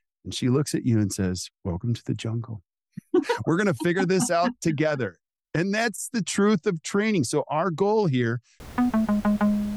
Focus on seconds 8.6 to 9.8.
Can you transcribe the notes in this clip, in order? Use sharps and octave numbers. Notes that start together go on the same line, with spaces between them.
B3
A3
G#3
G#3
G#3